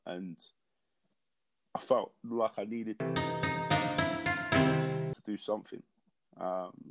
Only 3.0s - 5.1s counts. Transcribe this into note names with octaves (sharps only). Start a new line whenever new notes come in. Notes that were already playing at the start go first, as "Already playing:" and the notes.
Already playing: C3 E3 A3
D#4
D#4
F3 A#3 D4 D#4
E4
F4
C3 D#3 G3 C4 E4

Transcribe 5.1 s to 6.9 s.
to do something. Um,